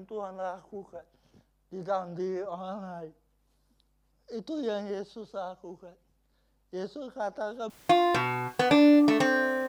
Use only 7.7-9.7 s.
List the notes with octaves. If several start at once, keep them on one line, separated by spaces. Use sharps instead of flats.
F4
B2
B3
D4
A3
C4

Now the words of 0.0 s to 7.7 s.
Tuhan lakukan di dalam diri orang lain. Itu yang Yesus lakukan. Yesus katakan